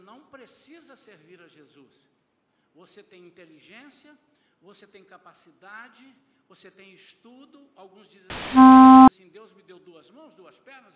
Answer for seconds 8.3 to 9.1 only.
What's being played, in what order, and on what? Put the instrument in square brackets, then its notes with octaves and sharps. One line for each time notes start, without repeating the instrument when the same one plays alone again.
[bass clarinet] C4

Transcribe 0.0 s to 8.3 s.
não precisa servir a Jesus. Você tem inteligência, você tem capacidade, você tem estudo. Alguns dizem